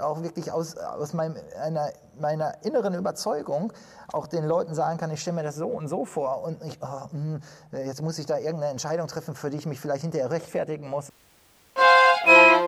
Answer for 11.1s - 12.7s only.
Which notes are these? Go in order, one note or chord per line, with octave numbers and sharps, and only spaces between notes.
C5 F5 F#5 G#5
F3 E4 F4 C5 D#7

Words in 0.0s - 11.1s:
auch wirklich aus, aus meinem, einer, meiner inneren Überzeugung auch den Leuten sagen kann, ich stelle mir das so und so vor und ich, oh, mh, jetzt muss ich da irgendeine Entscheidung treffen, für die ich mich vielleicht hinterher rechtfertigen muss